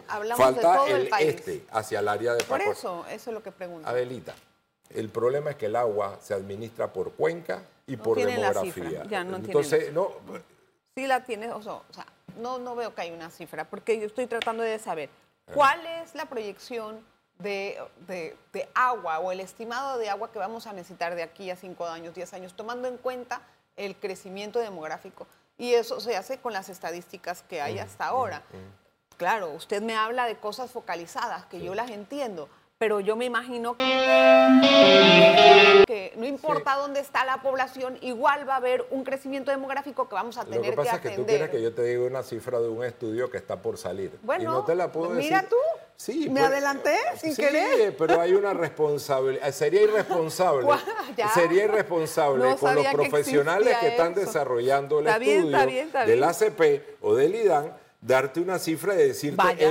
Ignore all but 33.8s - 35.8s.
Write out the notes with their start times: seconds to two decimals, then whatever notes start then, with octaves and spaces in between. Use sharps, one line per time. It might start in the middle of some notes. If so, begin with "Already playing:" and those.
Already playing: C4
34.08 E5
34.63 C#4
34.82 G3
35.01 F3
35.19 E5
35.34 G#3 F5
35.47 G4
35.57 G3 G#4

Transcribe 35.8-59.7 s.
que no importa dónde está la población, igual va a haber un crecimiento demográfico que vamos a Lo tener que pasa es que tú atender. quieres que yo te diga una cifra de un estudio que está por salir. Bueno, y no te la puedo mira decir. tú, Sí, me pues, adelanté sin sí, querer. pero hay una responsabilidad. Sería irresponsable. Sería irresponsable No con los que profesionales que, están eso. desarrollando el Está bien, estudio está bien, está del. ACP o del IDAN darte una cifra y decirte Vaya.